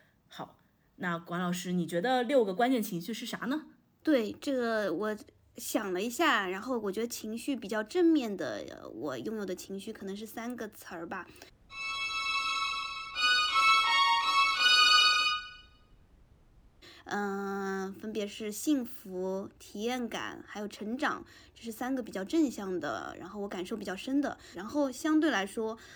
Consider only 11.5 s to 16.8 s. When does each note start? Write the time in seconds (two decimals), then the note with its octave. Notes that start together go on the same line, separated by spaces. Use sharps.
11.76 C#6 E6
13.17 D#6 F#6
13.53 C#6 E6
13.88 A#5 C#6
14.23 C#6 E6
14.59 D#6 F#6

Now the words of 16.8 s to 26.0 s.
嗯，分别是幸福、体验感，还有成长，这是三个比较正向的，然后我感受比较深的。然后相对来说，